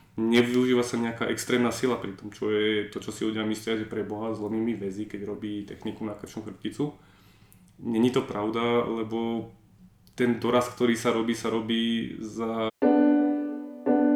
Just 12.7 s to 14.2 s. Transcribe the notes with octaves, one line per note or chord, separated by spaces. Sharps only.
B3 D4
B3 D4